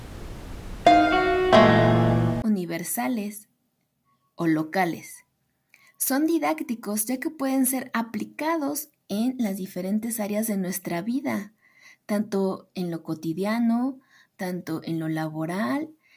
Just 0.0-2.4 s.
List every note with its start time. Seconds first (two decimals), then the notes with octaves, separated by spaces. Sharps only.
0.86 D#4 F5
1.12 F#4
1.53 A#2 E3 G#3 A3